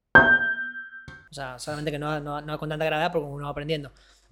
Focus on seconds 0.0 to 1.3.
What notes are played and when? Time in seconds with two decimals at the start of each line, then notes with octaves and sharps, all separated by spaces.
0.15 G6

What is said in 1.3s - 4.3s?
O sea, solamente que no, no, no con tanta gravedad porque uno va aprendiendo.